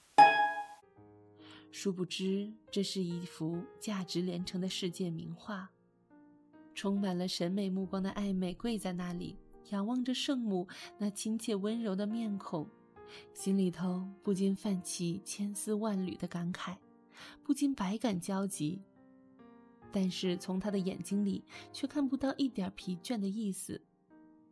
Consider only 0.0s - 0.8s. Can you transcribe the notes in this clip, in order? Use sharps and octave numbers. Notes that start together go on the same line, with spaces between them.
G#5